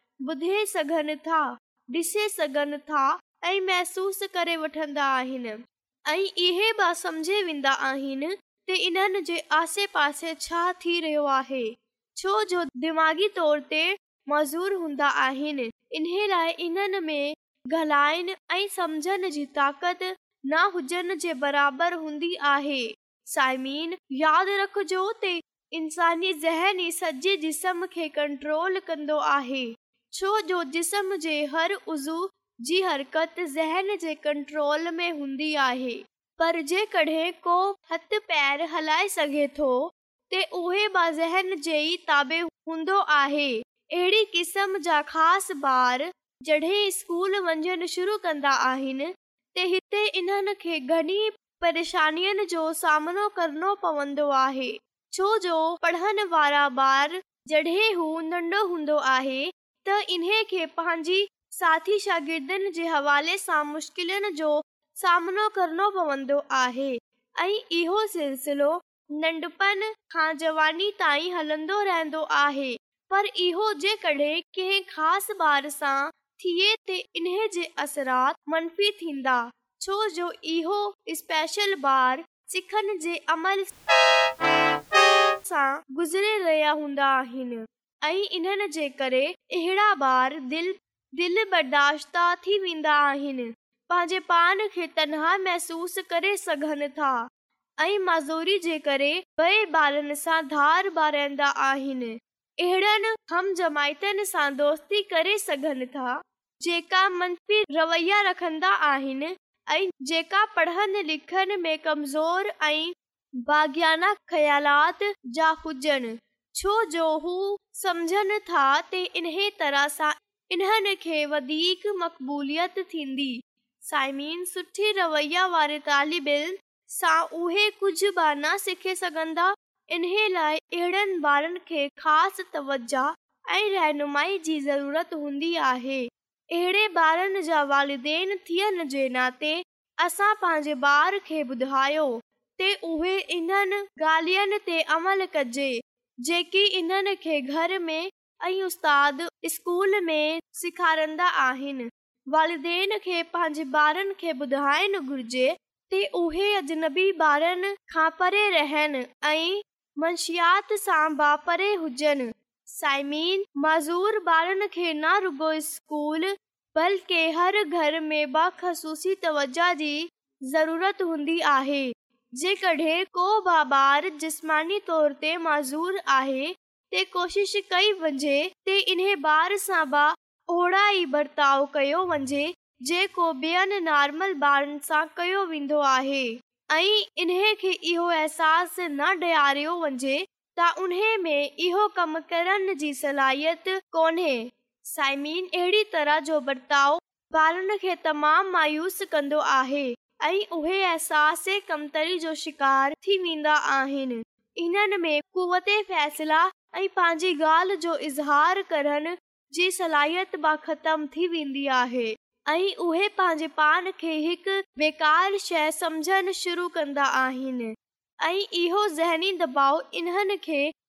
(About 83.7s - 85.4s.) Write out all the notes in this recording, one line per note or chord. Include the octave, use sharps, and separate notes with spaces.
C5 D#5 E5 G#5 A#5
D3 C4 E4
G4 G#4 C#5 D#5